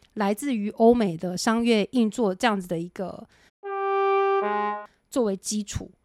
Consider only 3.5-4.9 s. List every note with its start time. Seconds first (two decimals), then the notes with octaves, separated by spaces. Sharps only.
3.66 G4
4.42 G#3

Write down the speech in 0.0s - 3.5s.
来自于欧美的商业运作这样子的一个